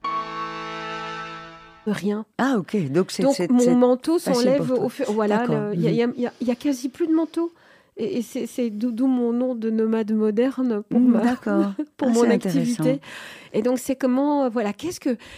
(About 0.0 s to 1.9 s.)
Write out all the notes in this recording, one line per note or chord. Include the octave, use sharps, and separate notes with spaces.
E3 A3 C#6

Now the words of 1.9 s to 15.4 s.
rien. Ah, OK. Donc, c'est mon manteau s'enlève au fur. Voilà, il n'y a, y a quasi plus de manteau. Et, c'est d'où mon nom de nomade moderne pour, mmh, pour ah, mon activité. Et donc, c'est comment, euh, voilà, qu'est-ce que